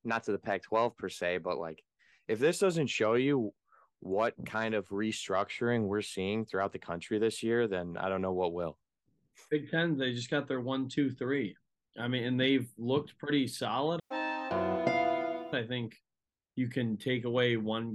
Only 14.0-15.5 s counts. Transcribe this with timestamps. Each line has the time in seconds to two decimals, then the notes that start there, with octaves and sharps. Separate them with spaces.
14.11 C4 D#4 A5
14.51 F#2 B3 E4 F4
14.87 F5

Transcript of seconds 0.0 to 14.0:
not to the Pac 12 per se, but like if this doesn't show you what kind of restructuring we're seeing throughout the country this year, then I don't know what will. Big Ten, they just got their one, two, three. I mean, and they've looked pretty solid.